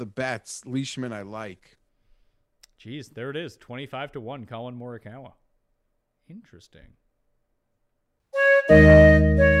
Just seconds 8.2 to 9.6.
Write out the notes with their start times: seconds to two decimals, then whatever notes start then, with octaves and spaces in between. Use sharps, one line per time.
8.35 C#5
8.69 D#2 D#3 G#3 D#4 A#4 D#5
9.38 C#5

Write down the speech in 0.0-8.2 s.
the bets. Leishman, I like. Jeez, there it is 25 to 1, Collin Morikawa. Interesting.